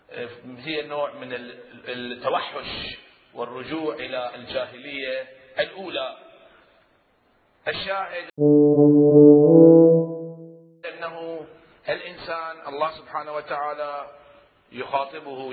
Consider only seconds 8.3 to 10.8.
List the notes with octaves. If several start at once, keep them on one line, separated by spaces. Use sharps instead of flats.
D3
D3
D3
E3